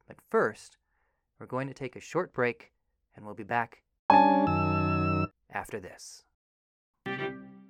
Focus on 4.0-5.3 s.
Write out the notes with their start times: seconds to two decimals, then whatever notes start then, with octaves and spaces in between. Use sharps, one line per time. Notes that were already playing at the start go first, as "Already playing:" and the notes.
4.10 G3 C#4 D4 G#5 A5
4.47 F#2 D#3 E6